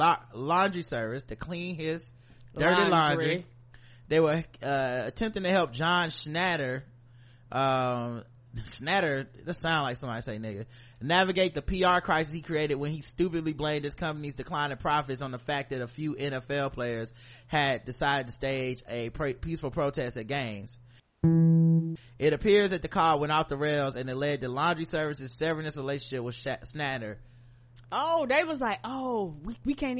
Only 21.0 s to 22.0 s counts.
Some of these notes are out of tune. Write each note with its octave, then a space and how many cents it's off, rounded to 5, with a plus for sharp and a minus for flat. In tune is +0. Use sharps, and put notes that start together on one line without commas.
E3 -5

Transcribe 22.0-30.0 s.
It appears that the call went off the rails and it led to laundry services severing its relationship with Schnatter. Oh, they was like, oh, we, we can't